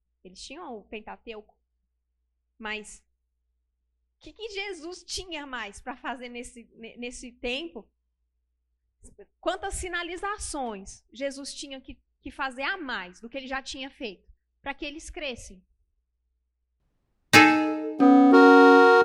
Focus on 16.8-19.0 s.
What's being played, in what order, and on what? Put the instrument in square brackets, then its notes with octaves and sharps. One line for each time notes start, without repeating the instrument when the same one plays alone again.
[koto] D#4 G#4 A4
[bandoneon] B3 [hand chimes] C#4
[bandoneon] F#4 A#4